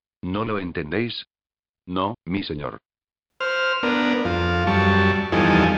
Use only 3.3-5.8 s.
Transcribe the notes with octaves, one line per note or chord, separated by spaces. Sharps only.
C5 F6
B3 D4 A#4
F2 F4
F#2 G3 A5 C#6
E2 F3 G3 D#4 A4 G#5